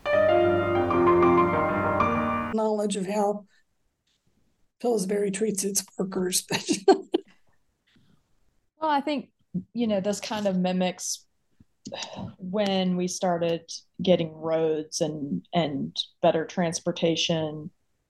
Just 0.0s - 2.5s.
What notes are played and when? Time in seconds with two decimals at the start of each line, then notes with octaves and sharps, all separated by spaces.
0.06 D5
0.13 G2 D#5
0.29 F3 F5
0.44 G2
0.60 F3
0.75 F2 G5
0.90 C3 F3 D6
1.06 F2 C6
1.22 C3 F3 D6
1.37 G2 C6
1.53 D#3
1.69 G2
1.84 D#3
2.00 D#2 D6
2.15 D#3